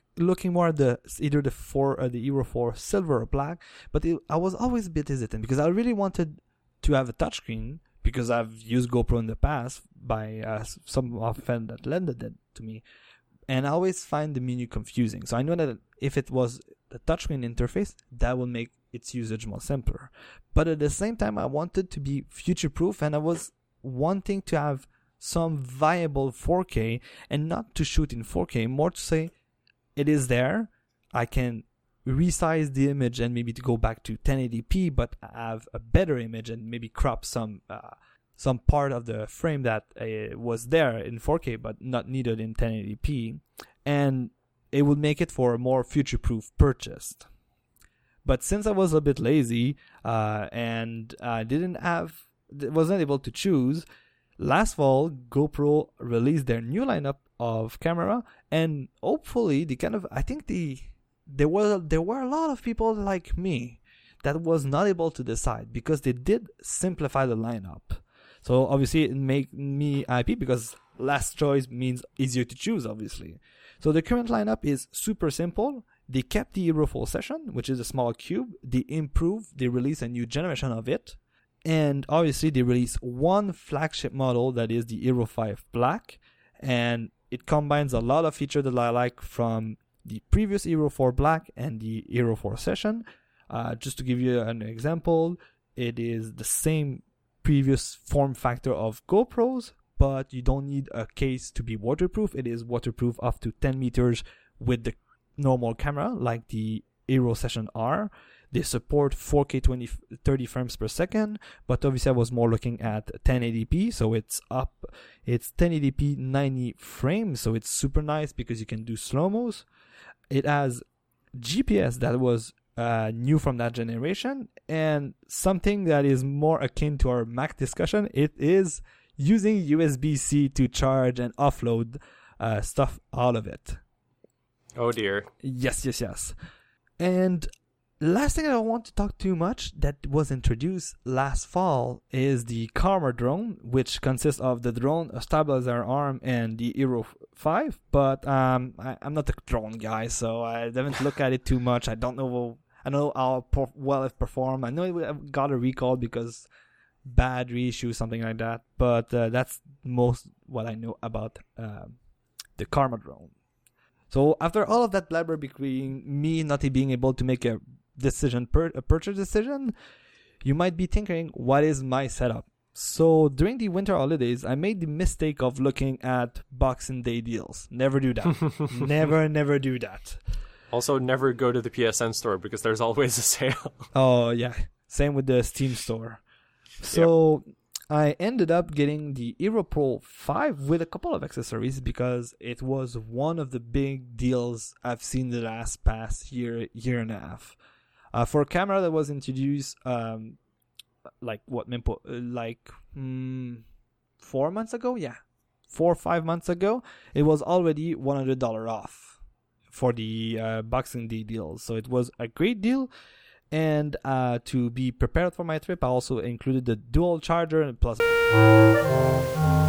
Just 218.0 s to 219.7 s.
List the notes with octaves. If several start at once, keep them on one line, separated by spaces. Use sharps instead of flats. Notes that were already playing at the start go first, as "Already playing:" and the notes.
Already playing: A#4
A2
D5
F2 C3 D#3 C5
F2 D#3